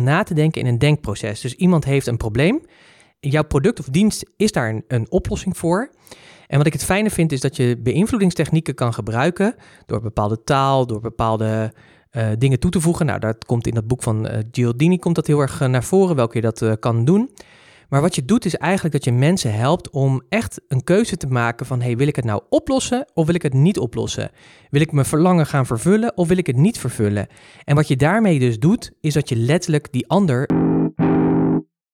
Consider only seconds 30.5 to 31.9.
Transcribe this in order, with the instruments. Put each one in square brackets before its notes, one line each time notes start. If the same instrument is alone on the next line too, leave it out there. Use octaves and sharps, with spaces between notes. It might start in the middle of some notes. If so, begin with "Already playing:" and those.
Already playing: [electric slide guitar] E3 A3 C4 D#4 G4
E3 A3 C4 D#4 G4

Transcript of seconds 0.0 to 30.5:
na te denken in een denkproces. Dus iemand heeft een probleem. Jouw product of dienst is daar een, een oplossing voor. En wat ik het fijne vind is dat je beïnvloedingstechnieken kan gebruiken door bepaalde taal, door bepaalde uh, dingen toe te voegen. Nou, dat komt in dat boek van uh, Giordini komt dat heel erg uh, naar voren, welke je dat kan doen. Maar wat je doet is eigenlijk dat je mensen helpt om echt een keuze te maken van hey, wil ik het nou oplossen of wil ik het niet oplossen? Wil ik mijn verlangen gaan vervullen of wil ik het niet vervullen? En wat je daarmee dus doet, is dat je letterlijk die ander